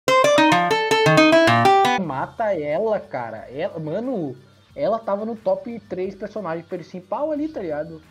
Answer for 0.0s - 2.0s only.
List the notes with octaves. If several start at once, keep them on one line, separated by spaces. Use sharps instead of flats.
C5
D5
D#4
F3
A4
A4
D#3
D#4
E4
A#2
G4
B3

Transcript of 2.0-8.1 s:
mata ela, cara. Ela, mano, ela tava no top 3 personagens principal ali, tá ligado?